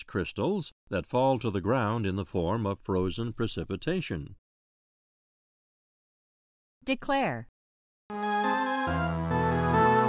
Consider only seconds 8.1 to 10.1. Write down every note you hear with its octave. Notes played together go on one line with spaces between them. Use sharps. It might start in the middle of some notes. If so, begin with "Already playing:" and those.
Already playing: G#3
G#5
C4 A5
G#5
E2 F5
B2 A4
G#4
A3 A4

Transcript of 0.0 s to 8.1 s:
crystals that fall to the ground in the form of frozen precipitation. Declare.